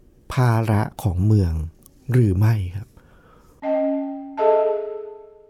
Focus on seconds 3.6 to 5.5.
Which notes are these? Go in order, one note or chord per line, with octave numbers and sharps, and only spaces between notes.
C#4 D#5 G5
G#4 A4 D#5 E5 A5